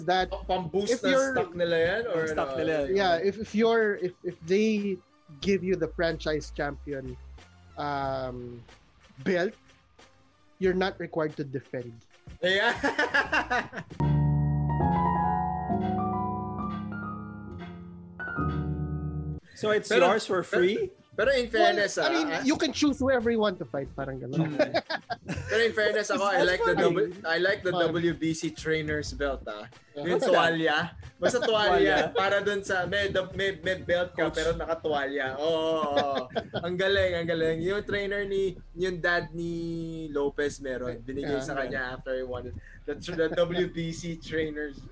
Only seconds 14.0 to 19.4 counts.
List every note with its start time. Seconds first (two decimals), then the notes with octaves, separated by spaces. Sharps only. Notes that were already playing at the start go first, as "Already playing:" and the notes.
Already playing: D2 D3 F3 A#5
14.69 A#5
14.80 F2 F3 G#5
14.96 B5
15.05 A#5
15.15 G#5
15.24 F#5
15.69 G#2 F#3 F5
15.83 F#5
15.98 D6
16.13 B5
16.58 G#2 F3 D6
16.92 F6
17.03 D#6
17.47 F2 F3
18.20 F#6
18.28 F6
18.36 D#2 D3 F#3 D#6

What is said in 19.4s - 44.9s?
So it's Pero- yours for free? Pero in fairness, well, I mean, ah, you can choose whoever you want to fight. Parang gano'n. Pero in fairness ako, I like the w, I like the. WBC trainers belt ah. Yung tuwalya. Basta tuwalya para dun sa may may, may belt ka Coach. pero nakatuwalya. Oo. oo. ang galing, ang galing. Yung trainer ni yung dad ni Lopez meron. Binigay Yeah. sa kanya after he won. The, the WBC trainers